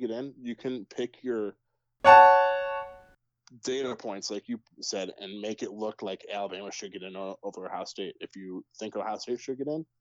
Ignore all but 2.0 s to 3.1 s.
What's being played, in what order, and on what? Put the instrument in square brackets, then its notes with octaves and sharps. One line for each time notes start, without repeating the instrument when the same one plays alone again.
[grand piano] C#5 F#5 A5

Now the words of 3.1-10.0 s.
data points, like you said, and make it look like Alabama should get in over Ohio State. If you think Ohio State should get in,